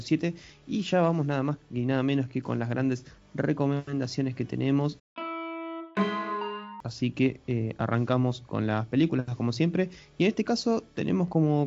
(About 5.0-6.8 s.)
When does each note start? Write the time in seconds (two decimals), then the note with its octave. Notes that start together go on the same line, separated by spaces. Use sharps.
5.18 E4
5.97 A2 G#3 E5 C6
6.41 A#5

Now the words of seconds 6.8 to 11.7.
así que eh, arrancamos con las películas como siempre y en este caso tenemos como